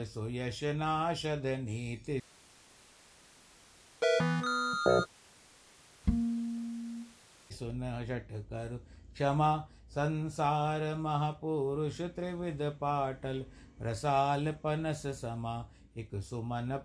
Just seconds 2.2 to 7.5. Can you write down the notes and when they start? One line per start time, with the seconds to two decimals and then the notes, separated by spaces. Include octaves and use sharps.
4.02 A#4 B4 E5
4.20 E3 B3
4.43 D#6 F6
4.86 B1 A4
6.07 A#3